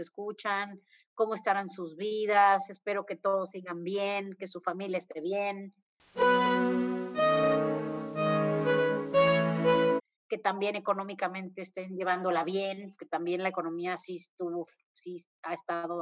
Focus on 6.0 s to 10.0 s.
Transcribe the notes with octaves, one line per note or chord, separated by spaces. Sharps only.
F#3 B3 B4
D#3 A3 C#4 D#5
D#3 G#3 C#4 D#5
B4
E3 A3 C#4 C#5
B4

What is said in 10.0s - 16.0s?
que también económicamente estén llevándola bien, que también la economía sí estuvo, sí ha estado